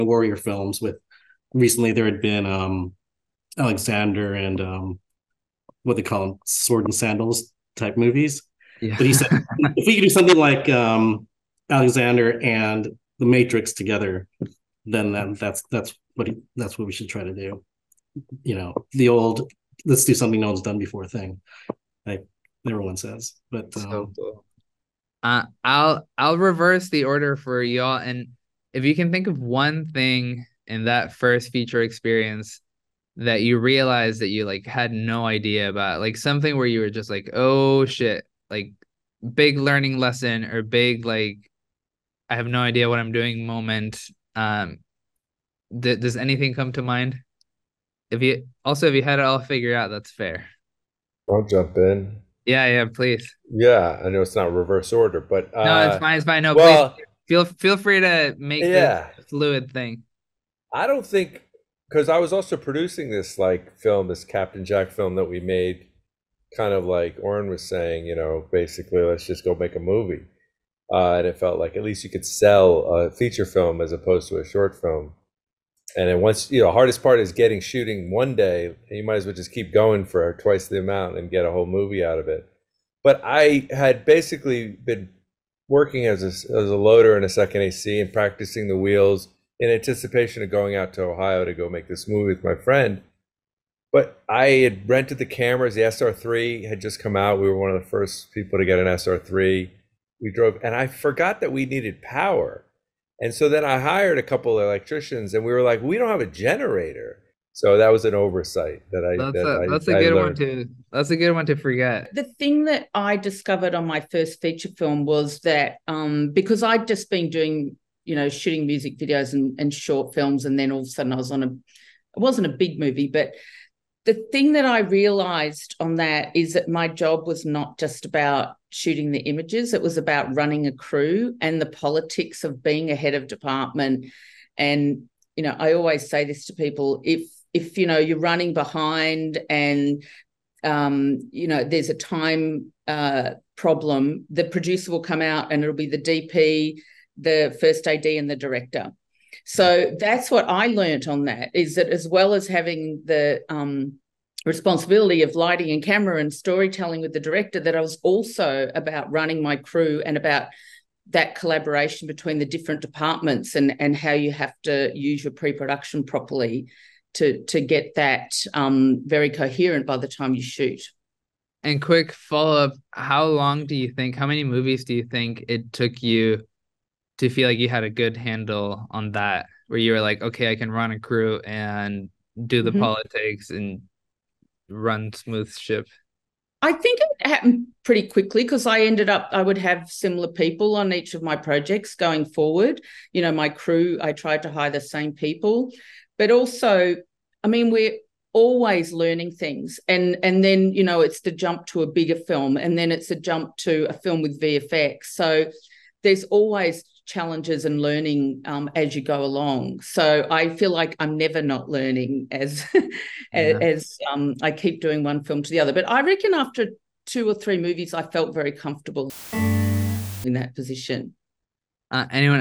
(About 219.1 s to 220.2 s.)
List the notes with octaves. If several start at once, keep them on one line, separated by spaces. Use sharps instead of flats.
G2 A3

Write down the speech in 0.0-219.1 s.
of warrior films. With recently, there had been um, Alexander and um, what they call them, sword and sandals type movies. Yeah. But he said if we could do something like um, Alexander and The Matrix together, then that, that's that's what he, that's what we should try to do. You know, the old let's do something no one's done before thing, like everyone says. But um, so cool. Uh, I'll I'll reverse the order for y'all, and if you can think of one thing in that first feature experience that you realized that you like had no idea about like something where you were just like oh shit like big learning lesson or big like i have no idea what i'm doing moment um th- does anything come to mind? If you also if you had it all figured out that's fair. I'll jump in yeah yeah please. Yeah i know it's not reverse order but uh, no it's fine it's fine. No well, please feel feel free to make yeah. fluid thing. I don't think because I was also producing this like film, this Captain Jack film that we made, kind of like Oren was saying, you know, basically let's just go make a movie, uh, and it felt like at least you could sell a feature film as opposed to a short film. And then once you know, hardest part is getting shooting one day. You might as well just keep going for twice the amount and get a whole movie out of it. But I had basically been working as a, as a loader in a second AC and practicing the wheels in anticipation of going out to Ohio to go make this movie with my friend. But I had rented the cameras. The SR3 had just come out. We were one of the first people to get an SR3. We drove, and I forgot that we needed power. And so then I hired a couple of electricians, and we were like, we don't have a generator. So that was an oversight that I. That's that a, I, that's a I good learned. one to. That's a good one to forget. The thing that I discovered on my first feature film was that um, because I'd just been doing you know, shooting music videos and, and short films. And then all of a sudden I was on a, it wasn't a big movie, but the thing that I realized on that is that my job was not just about shooting the images, it was about running a crew and the politics of being a head of department. And, you know, I always say this to people if, if, you know, you're running behind and, um, you know, there's a time uh, problem, the producer will come out and it'll be the DP the first AD and the director. So that's what I learnt on that is that as well as having the um, responsibility of lighting and camera and storytelling with the director, that I was also about running my crew and about that collaboration between the different departments and and how you have to use your pre-production properly to to get that um, very coherent by the time you shoot. And quick follow up: How long do you think? How many movies do you think it took you to feel like you had a good handle on that where you were like okay i can run a crew and do the mm-hmm. politics and run smooth ship? I think it happened pretty quickly because i ended up i would have similar people on each of my projects going forward. You know my crew i tried to hire the same people. But also i mean we're always learning things. And and then you know it's the jump to a bigger film and then it's a jump to a film with vfx so there's always challenges and learning um, as you go along. So I feel like I'm never not learning as yeah. as um, I keep doing one film to the other. But I reckon after two or three movies, I felt very comfortable